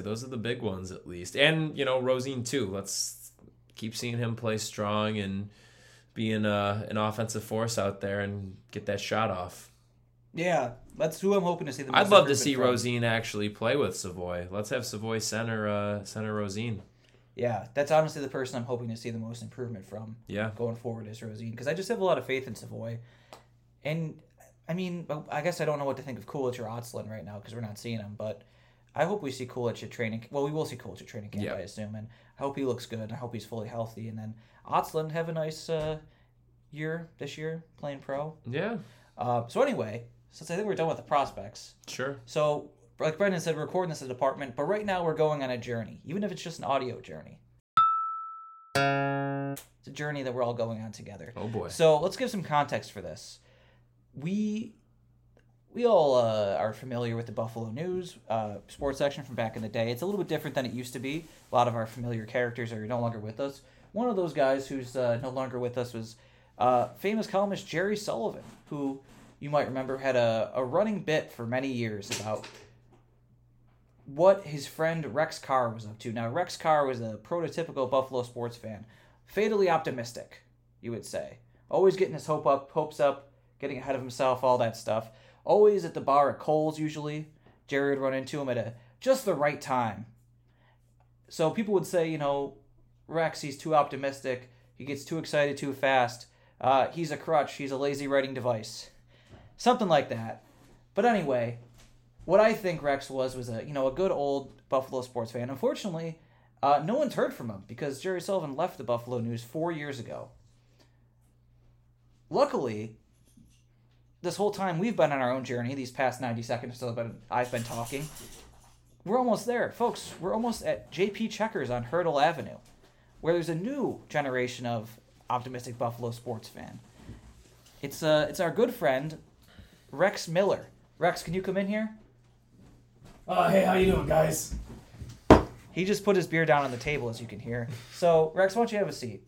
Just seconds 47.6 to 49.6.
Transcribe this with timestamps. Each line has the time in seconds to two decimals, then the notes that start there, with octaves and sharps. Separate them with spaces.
47.77 E6
48.75 C#3